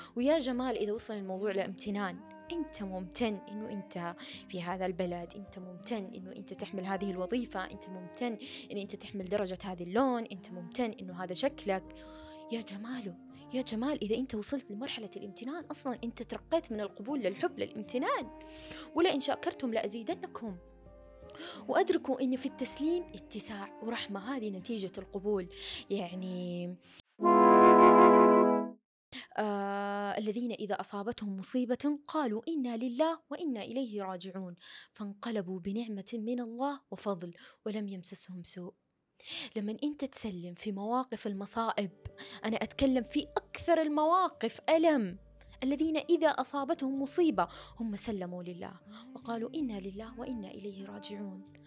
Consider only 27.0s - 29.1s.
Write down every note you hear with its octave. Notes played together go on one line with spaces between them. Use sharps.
G#3 B3 E4 F4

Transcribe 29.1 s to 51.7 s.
آه الذين إذا أصابتهم مصيبة قالوا إنا لله وإنا إليه راجعون. فانقلبوا بنعمة من الله وفضل ولم يمسسهم سوء. لما انت تسلم في مواقف المصائب أنا أتكلم في أكثر المواقف ألم. الذين إذا أصابتهم مصيبة هم سلموا لله وقالوا إنا لله وإنا إليه راجعون.